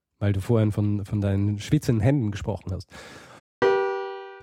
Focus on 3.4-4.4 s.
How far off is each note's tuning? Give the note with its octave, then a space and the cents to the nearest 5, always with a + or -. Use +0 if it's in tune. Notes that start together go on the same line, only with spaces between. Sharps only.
G4 -10 B4 -40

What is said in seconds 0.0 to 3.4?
weil du vorhin von, von deinen schwitzenden Händen gesprochen hast.